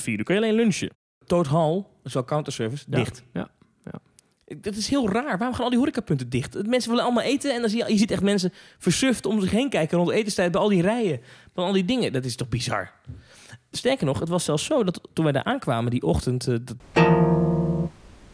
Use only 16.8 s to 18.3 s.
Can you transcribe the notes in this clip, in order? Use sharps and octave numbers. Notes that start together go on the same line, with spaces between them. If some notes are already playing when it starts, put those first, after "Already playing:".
D#2 E3 F3 A#4 D#5 A5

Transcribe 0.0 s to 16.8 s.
4 uur. Kun je alleen lunchen. Toad Hall, dat is wel counterservice, dicht. Ja. Dat is heel raar. Waarom gaan al die horecapunten dicht? Mensen willen allemaal eten en dan zie je, je ziet echt mensen versuft om zich heen kijken rond etenstijd bij al die rijen. Van al die dingen. Dat is toch bizar? Sterker nog, het was zelfs zo dat toen wij daar aankwamen die ochtend, eh, dat,